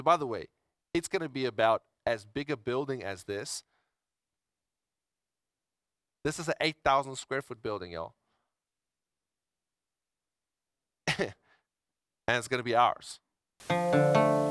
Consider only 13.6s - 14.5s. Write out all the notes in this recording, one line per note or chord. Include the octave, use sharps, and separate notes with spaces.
F3
D3
A3